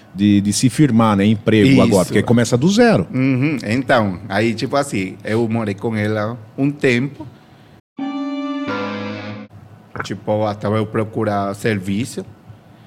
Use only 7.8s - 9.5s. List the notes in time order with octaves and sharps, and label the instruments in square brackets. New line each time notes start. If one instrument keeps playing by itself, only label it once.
[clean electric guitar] C#4 G5 [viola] D4 D5
[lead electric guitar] G#2 [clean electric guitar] C4 [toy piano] F4 B4 B5